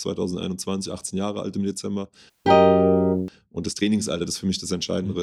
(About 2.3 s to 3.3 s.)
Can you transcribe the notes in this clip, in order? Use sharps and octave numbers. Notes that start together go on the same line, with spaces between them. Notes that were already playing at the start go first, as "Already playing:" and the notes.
F#2 G4 A#4 D#5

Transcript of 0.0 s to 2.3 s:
2021 18 Jahre alt im Dezember